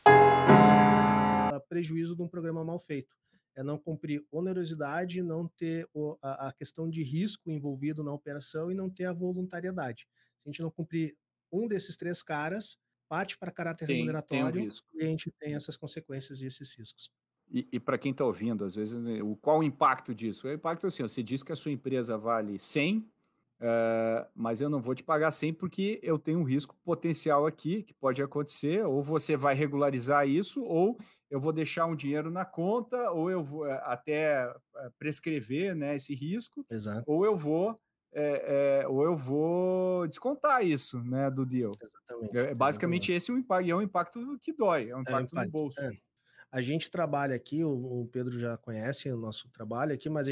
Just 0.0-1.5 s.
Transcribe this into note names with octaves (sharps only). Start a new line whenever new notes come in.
F1 G#4
F2 D3 G#3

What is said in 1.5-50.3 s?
prejuízo de um programa mal feito é não cumprir onerosidade, não ter o, a, a, questão de risco envolvido na operação e não ter a voluntariedade. Se a gente não cumprir um desses três caras, parte para caráter tem, remuneratório tem um e a gente tem essas consequências e esses riscos. E, e para quem está ouvindo, às vezes, o, qual o impacto disso? O impacto é assim, você diz que a sua empresa vale 100, Uh, mas eu não vou te pagar 100 porque eu tenho um risco potencial aqui que pode acontecer, ou você vai regularizar isso, ou eu vou deixar um dinheiro na conta, ou eu vou eh, até eh, prescrever né, esse risco, Exato. ou eu vou é, é, ou eu vou descontar isso né, do deal. Exatamente. É, basicamente, exatamente. esse é o impacto, é um impacto que dói, é um impacto, impacto no bolso. A gente trabalha aqui, o, o, Pedro já conhece o nosso trabalho aqui, mas a